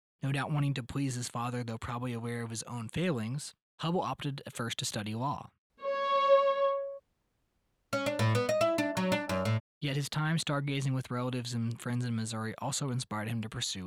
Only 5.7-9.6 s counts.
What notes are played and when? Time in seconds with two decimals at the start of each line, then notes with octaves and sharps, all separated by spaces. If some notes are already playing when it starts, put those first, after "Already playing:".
5.83 C#5
7.93 C#4
8.06 D4
8.19 A2
8.35 B3
8.49 D#5
8.61 E4
8.78 D4
8.97 F#3
9.12 D4
9.29 F#2
9.45 A2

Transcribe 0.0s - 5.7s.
No doubt wanting to please his father, though probably aware of his own failings, Hubble opted at first to study law.